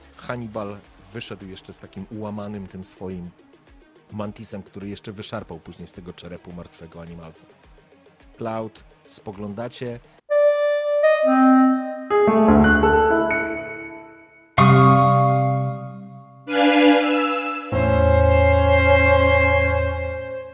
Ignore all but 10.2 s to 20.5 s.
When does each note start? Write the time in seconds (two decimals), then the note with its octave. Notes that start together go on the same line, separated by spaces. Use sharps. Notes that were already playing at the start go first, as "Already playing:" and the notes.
10.31 D5
11.03 D#5
11.25 C4
12.10 G#4
12.27 A3
12.48 D2
12.64 F#6
12.83 A4
13.10 E4
13.31 C#7
14.58 C3 G3 F5 C#6 D#6
16.46 D4 B4 F5 G#5 F6
16.99 E6
17.72 E2 A2 C#4 C5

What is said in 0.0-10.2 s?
Hannibal wyszedł jeszcze z takim ułamanym tym swoim mantisem, który jeszcze wyszarpał później z tego czerepu martwego animalca. Cloud, spoglądacie,